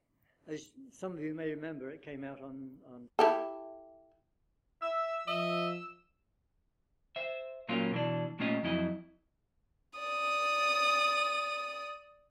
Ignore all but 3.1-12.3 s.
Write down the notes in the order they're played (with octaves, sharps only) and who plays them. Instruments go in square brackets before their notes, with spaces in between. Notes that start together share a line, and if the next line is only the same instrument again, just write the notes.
[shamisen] E4 G4 A4
[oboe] E5 [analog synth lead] E6
[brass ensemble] F3 [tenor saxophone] D#5 [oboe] E5
[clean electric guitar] C5 E5
A#2 F#3 A#3 C#4 F4
B2 E3 D4
A#2 A3 C#4 F4 G4 D#5
F2 F#3 E4 D#5
[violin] D5 D#6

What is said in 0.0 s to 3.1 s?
as some of you may remember, it came out on, on